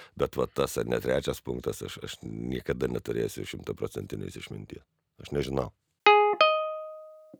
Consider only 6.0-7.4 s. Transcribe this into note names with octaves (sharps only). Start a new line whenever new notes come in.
G#4
D#5